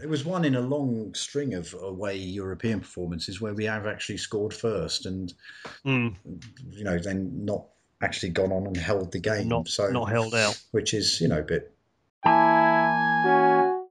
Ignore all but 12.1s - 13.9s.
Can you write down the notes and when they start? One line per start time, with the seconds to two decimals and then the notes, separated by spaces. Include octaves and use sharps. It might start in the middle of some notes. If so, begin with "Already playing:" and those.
12.25 E3 A#3 E4 G#5 A5
13.24 C#4 F#4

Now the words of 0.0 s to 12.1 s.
It was one in a long string of away European performances where we have actually scored first, and mm. you know then not actually gone on and held the game. Not, so not held out, which is you know a bit